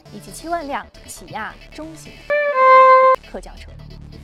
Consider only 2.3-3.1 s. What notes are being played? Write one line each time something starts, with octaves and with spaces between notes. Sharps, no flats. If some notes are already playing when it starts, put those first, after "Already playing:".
Already playing: D5
C5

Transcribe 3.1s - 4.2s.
客轿车。